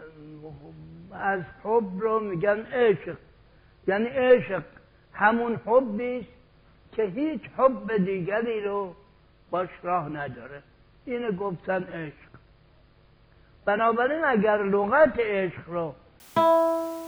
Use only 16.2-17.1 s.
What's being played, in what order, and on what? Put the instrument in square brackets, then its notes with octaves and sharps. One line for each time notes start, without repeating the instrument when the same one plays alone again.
[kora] E4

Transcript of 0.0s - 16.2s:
از حب رو میگن عشق. یعنی عشق. همون حبی که هیچ حب دیگری رو باش راه نداره. اینو گفتن عشق. بنابراین اگر لغت عشق رو